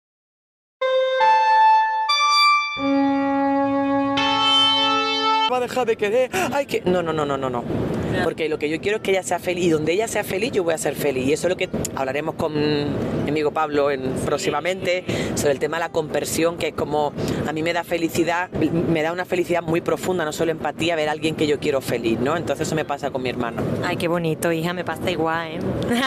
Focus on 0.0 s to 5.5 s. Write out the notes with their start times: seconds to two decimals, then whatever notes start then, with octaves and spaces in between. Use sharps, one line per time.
0.82 C5
1.20 A5
2.09 D6
2.79 C#4
4.18 A4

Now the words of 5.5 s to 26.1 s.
va a dejar de querer, ay, que... No, no, no, no, no, no. Porque lo que yo quiero es que ella sea feliz y donde ella sea feliz yo voy a ser feliz. Y eso es lo que hablaremos con mi amigo Pablo en, próximamente sobre el tema de la conversión, que es como a mí me da felicidad, me da una felicidad muy profunda, no solo empatía, ver a alguien que yo quiero feliz, ¿no? Entonces eso me pasa con mi hermano. Ay, qué bonito, hija, me pasa igual, ¿eh?